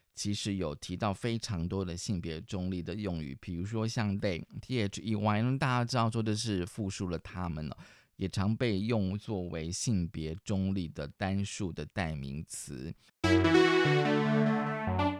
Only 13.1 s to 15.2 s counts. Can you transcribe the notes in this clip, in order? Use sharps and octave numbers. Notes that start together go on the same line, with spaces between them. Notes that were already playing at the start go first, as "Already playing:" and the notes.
F#2 E4
E3 E4
F#4
E3
D3
A3
D3
A3
A3
F#2
D4